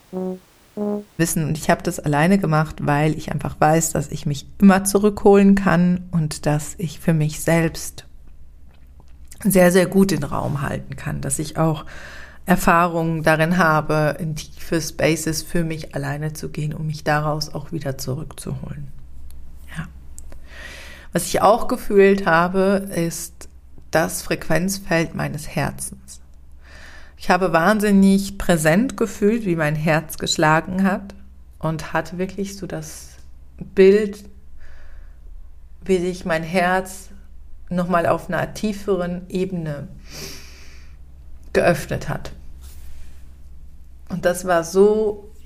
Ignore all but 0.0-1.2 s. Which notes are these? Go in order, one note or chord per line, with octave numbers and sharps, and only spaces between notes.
F#3
G#3